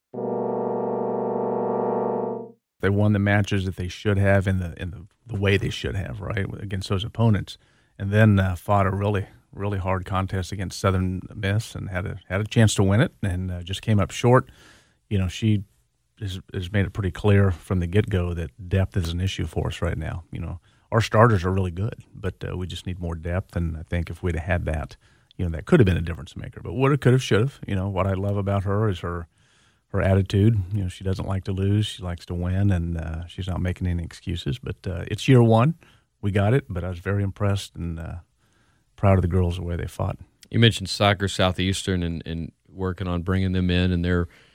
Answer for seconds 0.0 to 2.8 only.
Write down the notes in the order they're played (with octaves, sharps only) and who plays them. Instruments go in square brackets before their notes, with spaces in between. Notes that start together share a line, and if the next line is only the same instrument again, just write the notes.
[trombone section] B2 G3 A3 A#3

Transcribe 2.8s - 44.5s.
They won the matches that they should have in the in the, the way they should have, right, against those opponents, and then uh, fought a really really hard contest against Southern Miss and had a had a chance to win it, and uh, just came up short. You know, she has, has made it pretty clear from the get go that depth is an issue for us right now. You know, our starters are really good, but uh, we just need more depth. And I think if we'd have had that, you know, that could have been a difference maker. But what it could have, should have. You know, what I love about her is her her attitude. You know, she doesn't like to lose; she likes to win, and uh, she's not making any excuses. But uh, it's year one, we got it. But I was very impressed and uh, proud of the girls the way they fought. You mentioned soccer southeastern and, and working on bringing them in, and they're